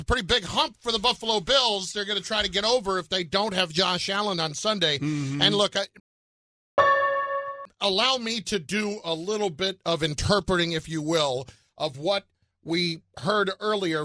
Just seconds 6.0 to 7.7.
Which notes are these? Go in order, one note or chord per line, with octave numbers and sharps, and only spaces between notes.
C#5 C#6 A6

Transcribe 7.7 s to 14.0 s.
allow me to do a little bit of interpreting, if you will, of what we heard earlier